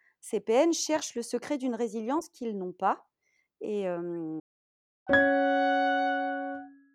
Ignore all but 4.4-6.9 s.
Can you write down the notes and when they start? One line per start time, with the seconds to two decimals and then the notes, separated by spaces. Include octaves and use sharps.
5.09 C#4 F#5 G#6